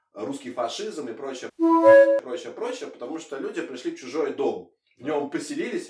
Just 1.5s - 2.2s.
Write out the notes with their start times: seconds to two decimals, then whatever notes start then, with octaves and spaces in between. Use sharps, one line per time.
1.59 E4
1.83 C#5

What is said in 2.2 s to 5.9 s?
прочее, прочее, потому что люди пришли в чужой дом, в нем поселились